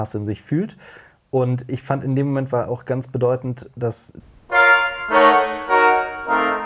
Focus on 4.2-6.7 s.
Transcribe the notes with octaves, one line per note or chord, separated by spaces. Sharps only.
F4 A#4 C#5 F5
A3 D#4 A#4 C#5 F#5
D#4 F#4 A#4 C#5 F#5
A3 C4 D#4 A#4 F5